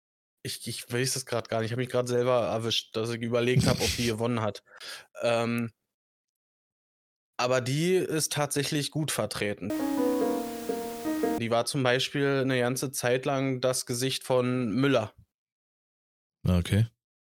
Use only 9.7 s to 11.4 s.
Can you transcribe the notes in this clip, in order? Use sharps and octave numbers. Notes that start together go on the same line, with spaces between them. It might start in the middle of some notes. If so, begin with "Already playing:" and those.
Already playing: D#4
C#4
B3
A#3
A#3
D#4
A#3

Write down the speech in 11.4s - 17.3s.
Die war zum Beispiel eine ganze Zeit lang das Gesicht von Müller. okay.